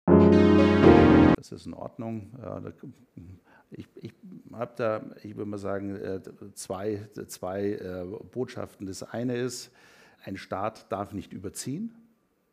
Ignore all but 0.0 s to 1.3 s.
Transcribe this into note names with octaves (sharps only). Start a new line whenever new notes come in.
F#2 F3 G#3
D#4
C#4
F1 D#2 D#3 F3 A#3 F4